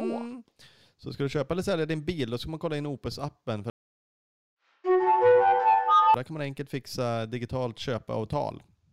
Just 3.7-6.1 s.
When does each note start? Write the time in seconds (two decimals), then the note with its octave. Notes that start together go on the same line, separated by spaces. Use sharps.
4.85 F#4
5.00 A5
5.21 B4
5.39 G5
5.60 A5
5.88 D#6
6.00 A5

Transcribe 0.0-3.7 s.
Mm. Så ska du köpa eller sälja din bil, då ska man kolla in Opus-appen, för